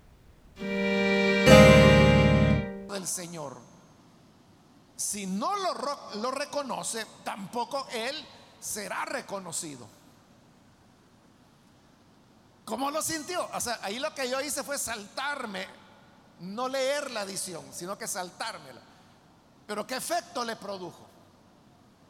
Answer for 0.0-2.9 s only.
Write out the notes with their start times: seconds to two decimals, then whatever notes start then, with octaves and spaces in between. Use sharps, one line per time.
0.61 G3 G4 A#4
1.47 A1 D2 G#3 C4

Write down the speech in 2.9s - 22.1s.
del Señor. Si no lo, lo reconoce, tampoco él será reconocido. ¿Cómo lo sintió? O sea, ahí lo que yo hice fue saltarme, no leer la adición, sino que saltármela. Pero ¿qué efecto le produjo?